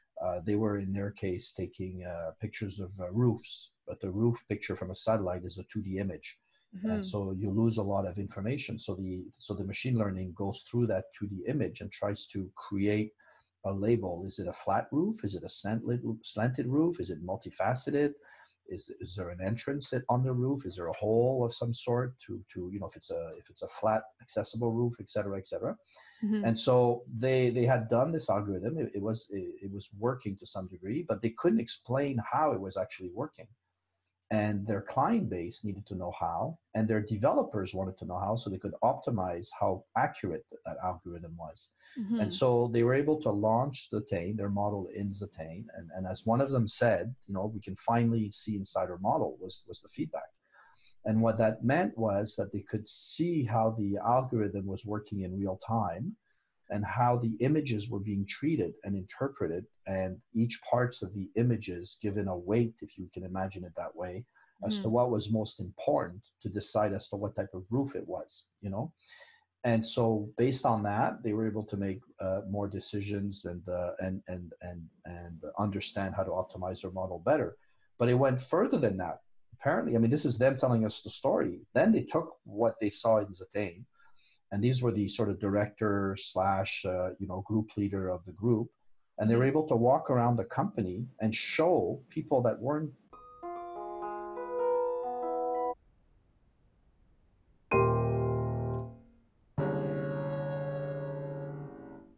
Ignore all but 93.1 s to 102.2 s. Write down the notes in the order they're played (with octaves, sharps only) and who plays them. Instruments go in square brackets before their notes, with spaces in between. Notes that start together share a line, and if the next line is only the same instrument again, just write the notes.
[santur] D#6
F4
D6
G#3
G#3
B4
A#4
A5
B3
E4
B5
[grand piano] D#1 G4 A#4 C6 D#7
[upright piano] F#1 C2 [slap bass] D3 D4 [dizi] C#5